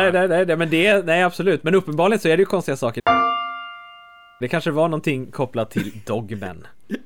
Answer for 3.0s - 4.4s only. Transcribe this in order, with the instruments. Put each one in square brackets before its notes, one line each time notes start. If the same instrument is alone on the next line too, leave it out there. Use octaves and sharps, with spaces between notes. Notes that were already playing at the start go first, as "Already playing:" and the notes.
[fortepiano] F5 D6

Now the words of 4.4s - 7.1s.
Det kanske var någonting kopplat till Dogmen.